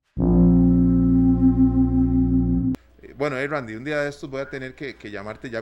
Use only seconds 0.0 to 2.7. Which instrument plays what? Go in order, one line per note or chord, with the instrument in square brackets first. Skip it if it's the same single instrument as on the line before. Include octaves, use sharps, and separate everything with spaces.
[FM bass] A#1 [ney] C4